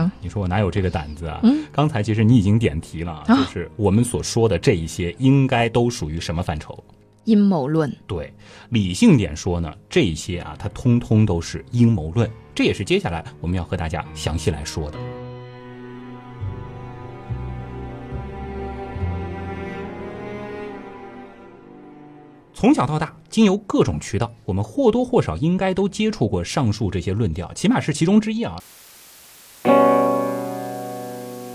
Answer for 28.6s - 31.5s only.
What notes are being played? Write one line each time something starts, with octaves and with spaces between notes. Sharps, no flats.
B2 G3 C#4